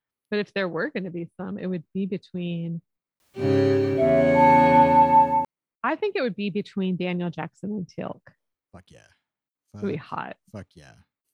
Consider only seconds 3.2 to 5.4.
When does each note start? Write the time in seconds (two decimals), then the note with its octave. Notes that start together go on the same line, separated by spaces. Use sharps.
3.38 G#2 C#3 G4
3.98 E2 C#3 C#5 E5
4.35 A5